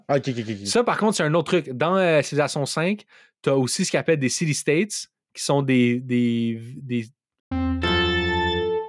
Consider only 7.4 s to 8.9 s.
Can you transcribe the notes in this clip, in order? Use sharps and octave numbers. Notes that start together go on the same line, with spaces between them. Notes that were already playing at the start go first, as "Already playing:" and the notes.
E2 C4
F#2 F3 A4 A6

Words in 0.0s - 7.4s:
Ah. Ça, par contre, c'est un autre truc. Dans euh, Civilization 5, tu as aussi ce qu'on appelle des city states, qui sont des, des, des,